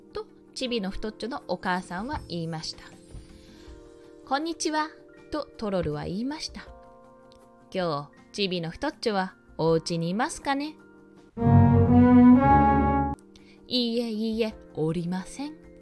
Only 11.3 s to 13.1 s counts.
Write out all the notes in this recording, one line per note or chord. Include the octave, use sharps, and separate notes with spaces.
G1 F#2 C#3 A#3
B3
D2 C#3 C#4